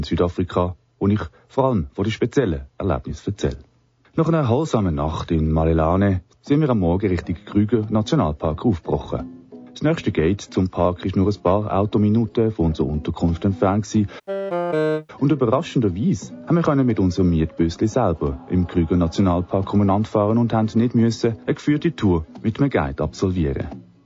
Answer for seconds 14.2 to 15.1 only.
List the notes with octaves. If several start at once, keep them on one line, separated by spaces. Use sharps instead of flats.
G3
F3
D#3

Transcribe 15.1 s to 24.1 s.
und überraschenderweise haben wir mit unserem Mietbüsli selber im Krüger Nationalpark umeinander fahren und haben nicht müssen eine geführte Tour mit einem Guide absolvieren.